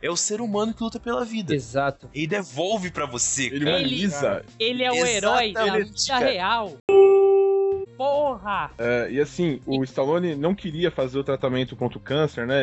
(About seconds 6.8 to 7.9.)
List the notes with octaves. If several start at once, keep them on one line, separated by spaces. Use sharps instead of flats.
G4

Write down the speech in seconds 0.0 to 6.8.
É o ser humano que luta pela vida. Exato. Ele devolve pra você, Ele cara. humaniza. Ele é o herói da vida real.